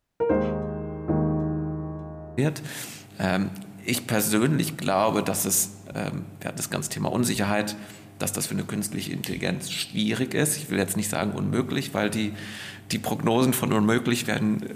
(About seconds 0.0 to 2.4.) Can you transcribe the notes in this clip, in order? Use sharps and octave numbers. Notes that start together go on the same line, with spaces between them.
A#4
D#2 D#3 G#3 D#4 C5
D#2 D#3 G#3 D#4